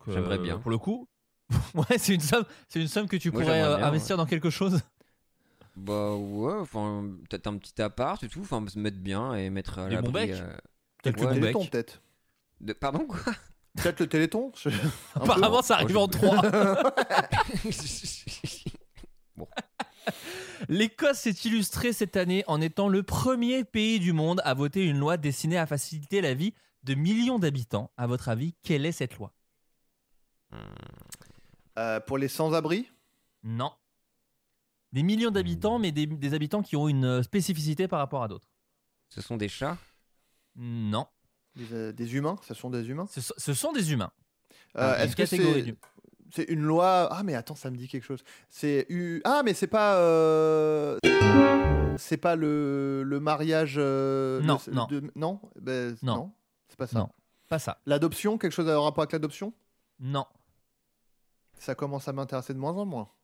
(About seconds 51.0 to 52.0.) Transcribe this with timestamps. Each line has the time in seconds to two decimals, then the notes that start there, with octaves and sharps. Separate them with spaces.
51.04 G4 A#4 G#5
51.21 G#2 E5
51.34 C#4
51.64 D2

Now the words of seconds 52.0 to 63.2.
c'est pas le, le mariage euh, Non, le- non. de- non? Ben, Non. non c'est pas ça. Non. Pas ça. L'adoption, quelque chose à rapport avec l'adoption? Non. Ça commence à m'intéresser de moins en moins.